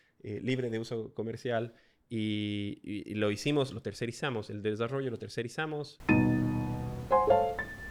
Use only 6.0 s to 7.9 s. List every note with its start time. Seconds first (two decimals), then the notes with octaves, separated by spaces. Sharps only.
6.09 D#1 B2 D#4 A6 D#7
7.11 C5 F#5 G#5 C6
7.27 A4 C5 C#5 F5 A5
7.59 A6